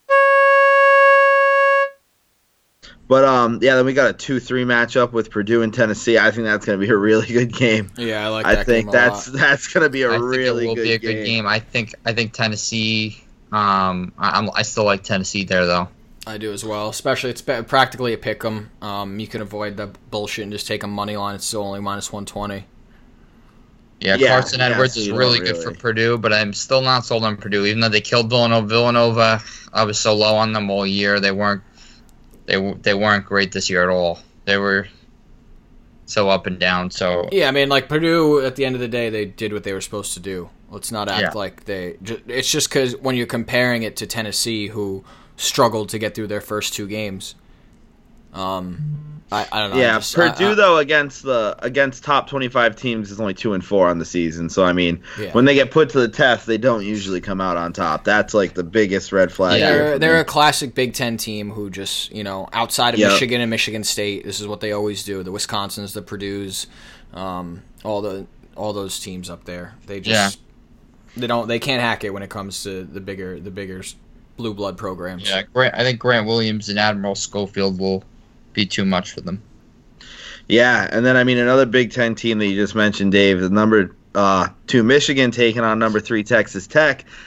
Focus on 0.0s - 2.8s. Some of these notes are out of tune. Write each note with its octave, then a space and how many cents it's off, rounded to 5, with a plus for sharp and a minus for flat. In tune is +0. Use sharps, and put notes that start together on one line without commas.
C#5 -5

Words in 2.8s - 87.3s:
but um, yeah, then we got a two three matchup with Purdue and Tennessee. I think that's gonna be a really good game. Yeah, I like I that think game a that's lot. that's gonna be a I really think it will good, be a game. good game. I think I think Tennessee. Um, I, I'm I still like Tennessee there though. I do as well. Especially it's practically a pick 'em. Um, you can avoid the bullshit and just take a money line. It's still only minus one twenty. Yeah, Yeah, Carson yeah, Edwards so is you don't really, good for Purdue, but I'm still not sold on Purdue. Even though they killed Villanova, Villanova, I was so low on them all year. They weren't they they weren't great this year at all. They were so up and down. So Yeah, I mean, like Purdue. At the end of the day, they did what they were supposed to do. Let's not act Yeah. like they. It's just because when you're comparing it to Tennessee, who struggled to get through their first two games. Um, I, I don't know. Yeah, just- Purdue I- though against the against top twenty five teams is only two and four on the season. So I mean, Yeah. when they get put to the test, they don't usually come out on top. That's like the biggest red flag. Yeah, They're, they're a classic Big Ten team who just, you know, outside of Yep. Michigan and Michigan State, this is what they always do. The Wisconsins, the Purdue's, um, all the all those teams up there. They just they don't they can't hack it when it comes to the bigger the bigger blue blood programs. yeah, Grant, I think Grant Williams and Admiral Schofield will be too much for them. Yeah, and then I mean another Big Ten team that you just mentioned, Dave, the number uh, two Michigan taking on number three Texas Tech.